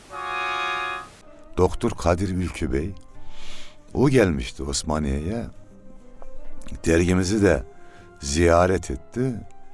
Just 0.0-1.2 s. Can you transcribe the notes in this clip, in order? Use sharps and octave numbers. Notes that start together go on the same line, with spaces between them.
F4 F#4 C#5 G#5 D6 D#6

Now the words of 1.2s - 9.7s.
Doktor Kadir Ülkü Bey. O gelmişti Osmaniye'ye. Dergimizi de ziyaret etti.